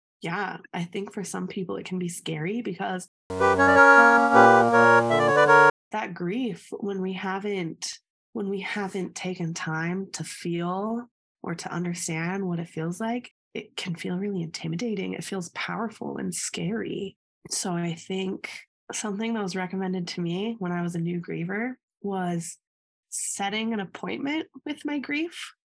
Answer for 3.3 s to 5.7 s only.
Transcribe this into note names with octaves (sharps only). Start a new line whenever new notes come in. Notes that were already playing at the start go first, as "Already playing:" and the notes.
Already playing: F#2
G4 B4
C#4 C#5
D5
A#4 C#5
A#3
A#2 G4 B4
A#2 A#4 C#5
D3 E5
D5
C#5
B4 D5
A#4 C#5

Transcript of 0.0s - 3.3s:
Yeah, I think for some people it can be scary because